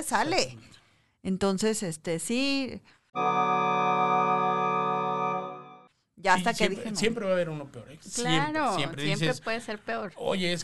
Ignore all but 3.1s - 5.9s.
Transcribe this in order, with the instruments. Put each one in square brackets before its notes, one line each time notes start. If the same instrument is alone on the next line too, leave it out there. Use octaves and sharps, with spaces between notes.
[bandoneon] D3 F#3 B3 D6 D#6